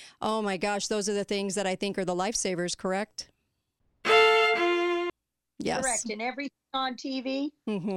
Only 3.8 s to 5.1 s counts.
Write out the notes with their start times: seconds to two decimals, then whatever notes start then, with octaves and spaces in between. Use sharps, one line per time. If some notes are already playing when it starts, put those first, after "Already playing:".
4.04 A4 F5
4.55 F4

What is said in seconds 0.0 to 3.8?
oh my gosh those are the things that I think are the lifesavers correct